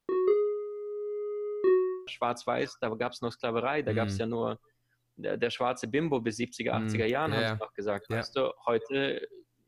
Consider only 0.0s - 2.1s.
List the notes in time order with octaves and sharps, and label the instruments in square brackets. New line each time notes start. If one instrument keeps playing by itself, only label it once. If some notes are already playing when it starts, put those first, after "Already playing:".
[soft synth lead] F#4
G#4
F#4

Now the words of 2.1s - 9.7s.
schwarz-weiß, da gab es noch Sklaverei, da mhm. gab es ja nur der, der, schwarze Bimbo bis 70er, 80er mhm. Jahren, ja. haben sie noch gesagt. Ja. Weißt du, heute